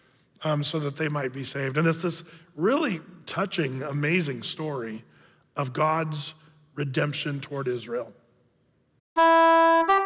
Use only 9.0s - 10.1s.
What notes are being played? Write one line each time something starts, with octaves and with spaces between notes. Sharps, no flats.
E4
G4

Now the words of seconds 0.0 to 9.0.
um, so that they might be saved. And it's this really touching, amazing story of God's redemption toward Israel.